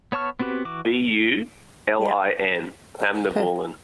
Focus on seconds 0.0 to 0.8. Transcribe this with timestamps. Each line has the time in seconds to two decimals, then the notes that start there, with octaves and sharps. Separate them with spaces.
0.12 B3 C#5 A5 C#6 F6
0.39 B3 C4 F#4 G4 B4
0.65 E3 F#4 D6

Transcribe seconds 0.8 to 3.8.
V U L I N. Tamnavulin.